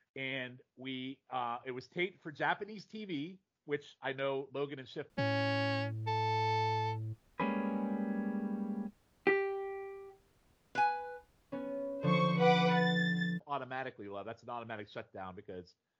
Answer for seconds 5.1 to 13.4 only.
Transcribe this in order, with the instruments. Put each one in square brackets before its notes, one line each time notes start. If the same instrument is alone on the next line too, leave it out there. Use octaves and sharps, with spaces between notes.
[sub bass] A2 [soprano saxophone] C#4
[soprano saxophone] A4
[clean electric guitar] G3 G#3 A#3 C#4 G#4 B4
[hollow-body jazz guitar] G4
[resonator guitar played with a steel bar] B4 G#5
[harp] B3 C#4
[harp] D3 F3 [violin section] C5 C#6
[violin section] B4 F#5 D6
A6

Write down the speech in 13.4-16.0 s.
automatically love. That's an automatic shutdown because